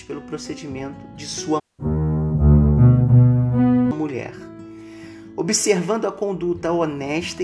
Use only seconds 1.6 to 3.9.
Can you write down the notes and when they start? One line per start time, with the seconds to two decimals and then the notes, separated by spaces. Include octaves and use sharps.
1.81 D#2
2.38 D2
2.77 B2
3.08 B2
3.52 B3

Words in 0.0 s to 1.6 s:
pelo procedimento de sua